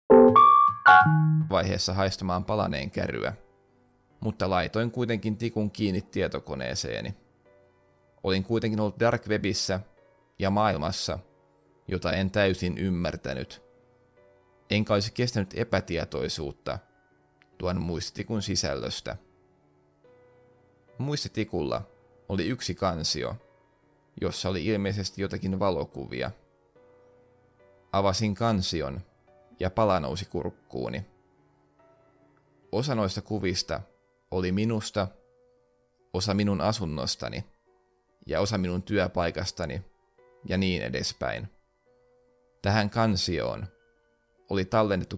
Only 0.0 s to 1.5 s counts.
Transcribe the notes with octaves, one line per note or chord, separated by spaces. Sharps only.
B3 G4 A4 C5
C#6 D6
F#5 G#5 C#6 F6 F#6
D#3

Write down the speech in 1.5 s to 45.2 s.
vaiheessa haistamaan palaneen käryä, mutta laitoin kuitenkin tikun kiinni tietokoneeseeni. Olin kuitenkin ollut Dark Webissä ja maailmassa– jota en täysin ymmärtänyt. Enkä olisi kestänyt epätietoisuutta tuon muistikun sisällöstä. Muistitikulla oli yksi kansio, jossa oli ilmeisesti jotakin valokuvia. Avasin kansion ja pala nousi kurkkuuni. Osa noista kuvista oli minusta, osa minun asunnostani ja osa minun työpaikastani ja niin edespäin. Tähän kansioon oli tallennettu